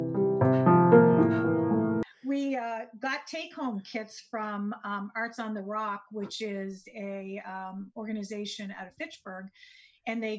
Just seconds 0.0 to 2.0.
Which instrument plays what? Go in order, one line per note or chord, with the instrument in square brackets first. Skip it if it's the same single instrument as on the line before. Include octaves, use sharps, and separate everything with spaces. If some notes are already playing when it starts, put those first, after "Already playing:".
Already playing: [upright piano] C3 E3
G3
C3
F3
A#3
A2
E3
A3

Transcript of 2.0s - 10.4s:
we uh, got take-home kits from um, Arts on the Rock, which is a um, organization out of Fitchburg, and they